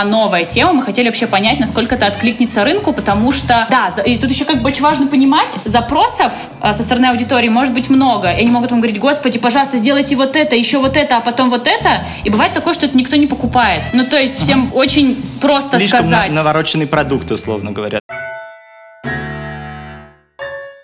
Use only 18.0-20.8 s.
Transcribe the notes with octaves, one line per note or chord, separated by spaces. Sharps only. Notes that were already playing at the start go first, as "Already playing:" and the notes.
E5 A5 F#6 C7 C#7
D2 A3 E4 G#6 A#6
C#5 A6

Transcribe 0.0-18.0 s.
новая тема, мы хотели вообще понять, насколько это откликнется рынку, потому что, да, и тут еще как бы очень важно понимать, запросов э, со стороны аудитории может быть много, и они могут вам говорить, господи, пожалуйста, сделайте вот это, еще вот это, а потом вот это, и бывает такое, что это никто не покупает. Ну, то есть всем очень просто Слишком сказать. навороченный продукт, условно говоря,